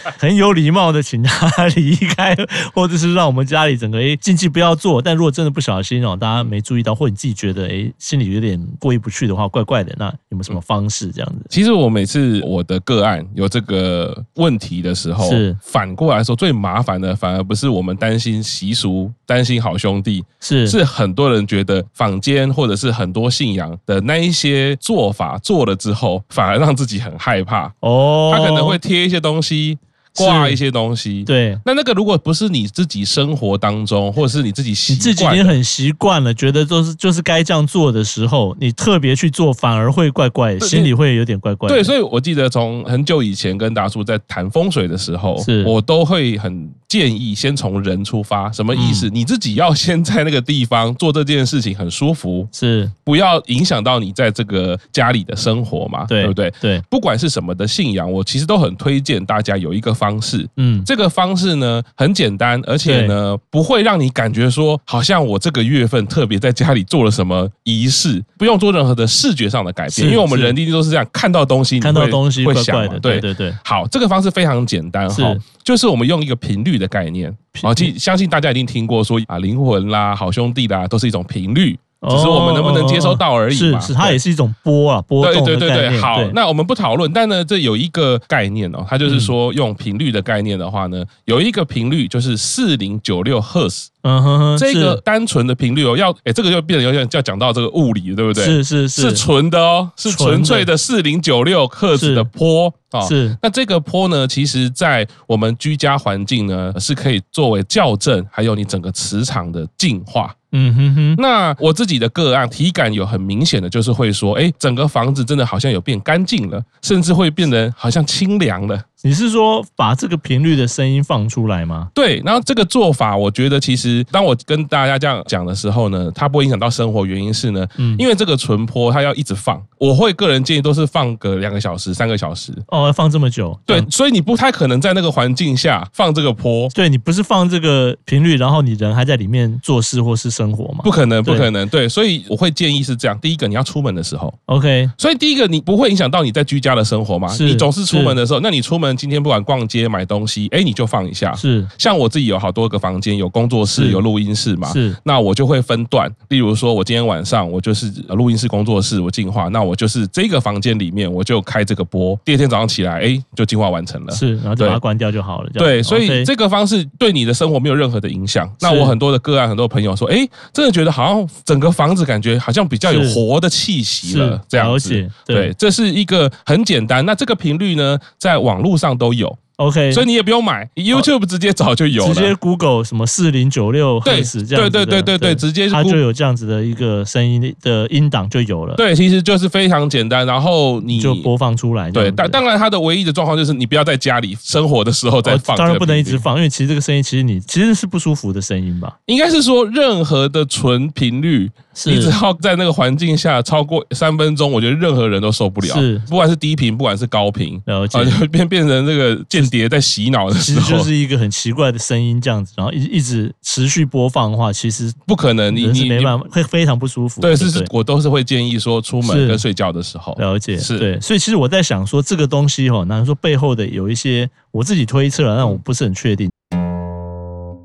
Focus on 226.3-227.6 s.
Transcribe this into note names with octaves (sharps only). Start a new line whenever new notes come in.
F2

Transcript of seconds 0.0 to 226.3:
很有礼貌的请他离开，或者是让我们家里整个哎禁忌不要做？但如果真的不小心哦，大家没注意到，或你自己。觉得哎，心里有点过意不去的话，怪怪的。那有没有什么方式这样子？其实我每次我的个案有这个问题的时候，是反过来说，最麻烦的反而不是我们担心习俗、担心好兄弟，是是很多人觉得坊间或者是很多信仰的那一些做法做了之后，反而让自己很害怕哦。他可能会贴一些东西。挂一些东西，对，那那个如果不是你自己生活当中，或者是你自己习惯，你自己已经很习惯了，觉得都是就是该这样做的时候，你特别去做，反而会怪怪，心里会有点怪怪。对，所以我记得从很久以前跟达叔在谈风水的时候，是我都会很建议先从人出发，什么意思？你自己要先在那个地方做这件事情很舒服，是不要影响到你在这个家里的生活嘛，对不对？对，不管是什么的信仰，我其实都很推荐大家有一个。方式，嗯，这个方式呢很简单，而且呢不会让你感觉说好像我这个月份特别在家里做了什么仪式，不用做任何的视觉上的改变，因为我们人一定都是这样，看到东西，看到东西会想的，对对对。好，这个方式非常简单哈，就是我们用一个频率的概念，啊，其相信大家一定听过说啊，灵魂啦、好兄弟啦，都是一种频率。只是我们能不能接收到而已嘛？是是，它也是一种波啊，波。对对对对，好，那我们不讨论，但呢，这有一个概念哦，它就是说用频率的概念的话呢，有一个频率就是四零九六赫兹。嗯哼哼，这个单纯的频率哦，要诶，这个就变得有点要讲到这个物理，对不对？是是是，是纯的哦，是纯粹的四零九六赫兹的波啊。是，那这个波呢，其实在我们居家环境呢，是可以作为校正，还有你整个磁场的净化。嗯哼哼，那我自己的个案体感有很明显的，就是会说，哎，整个房子真的好像有变干净了，甚至会变得好像清凉了。你是说把这个频率的声音放出来吗？对，然后这个做法，我觉得其实当我跟大家这样讲的时候呢，它不会影响到生活，原因是呢，嗯，因为这个纯坡它要一直放，我会个人建议都是放个两个小时、三个小时。哦，要放这么久？对，所以你不太可能在那个环境下放这个坡。对，你不是放这个频率，然后你人还在里面做事或是生活吗？不可能，不可能。对，所以我会建议是这样：第一个，你要出门的时候，OK。所以第一个，你不会影响到你在居家的生活吗？你总是出门的时候，那你出门。今天不管逛街买东西，哎，你就放一下。是，像我自己有好多个房间，有工作室，有录音室嘛。是，那我就会分段。例如说，我今天晚上我就是录音室、工作室，我净化，那我就是这个房间里面我就开这个播。第二天早上起来，哎，就净化完成了。是，然后就把它关掉就好了。对，所以这个方式对你的生活没有任何的影响。那我很多的个案，很多朋友说，哎，真的觉得好像整个房子感觉好像比较有活的气息了。这样子，对，这是一个很简单。那这个频率呢，在网络上都有。OK，所以你也不用买，YouTube 直接找就有了，直接 Google 什么四零九六这样子，对对对对对，直接它就有这样子的一个声音的音档就有了。对，其实就是非常简单，然后你就播放出来。对，但当然它的唯一的状况就是你不要在家里生活的时候再放，当然不能一直放，因为其实这个声音其实你其实是不舒服的声音吧？应该是说任何的纯频率，你只要在那个环境下超过三分钟，我觉得任何人都受不了。是，不管是低频，不管是高频，然后就变变成这个间谍在洗脑的时候，其实就是一个很奇怪的声音，这样子，然后一一直持续播放的话，其实不可能，你你没办法，会非常不舒服。对，是是，我都是会建议说，出门跟睡觉的时候了解。是对，所以其实我在想说，这个东西哈，那说背后的有一些。我自己推测了，但我不是很确定。